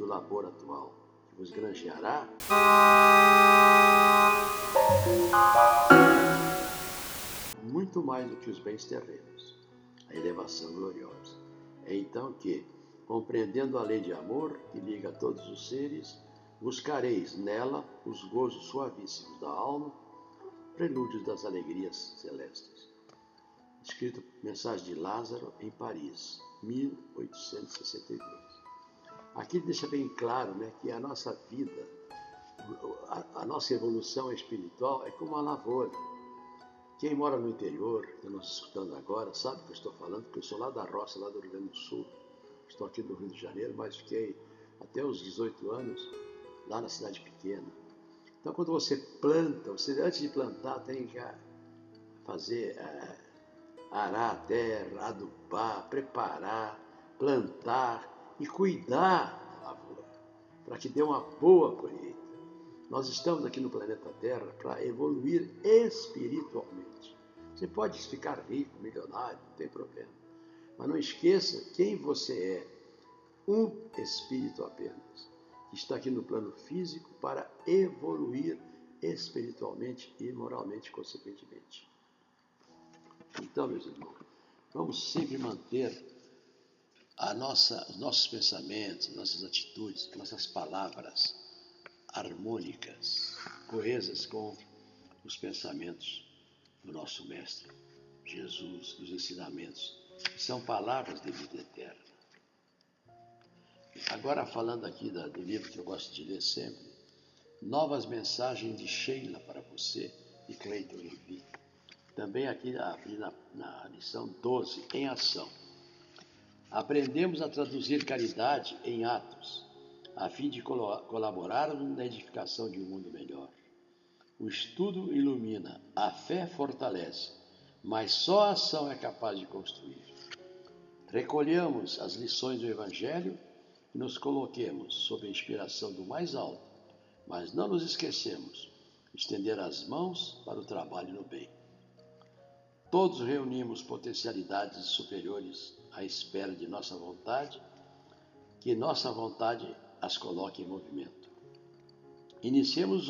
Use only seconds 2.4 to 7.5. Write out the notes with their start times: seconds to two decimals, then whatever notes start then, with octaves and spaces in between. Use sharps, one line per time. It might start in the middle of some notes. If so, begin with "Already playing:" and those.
2.50 G#3 G4 D#6
4.75 C5 C#5 D#5 A5 A#5
4.89 G2
5.06 F4
5.33 G#5 C6 D6 D#6 F#6
5.55 D5 F5 G#5 B5 D6 D#6
5.90 E3 C#4 F#4 F6 F#6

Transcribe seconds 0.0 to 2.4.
labor atual, que vos granjeará